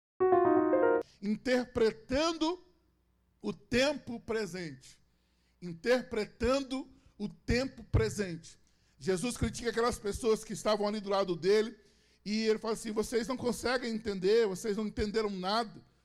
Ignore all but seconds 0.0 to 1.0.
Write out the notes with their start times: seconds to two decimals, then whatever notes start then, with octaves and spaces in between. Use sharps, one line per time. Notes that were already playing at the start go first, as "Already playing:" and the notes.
0.20 F#4
0.32 F4
0.45 D#4
0.57 F4
0.73 C5
0.83 A#4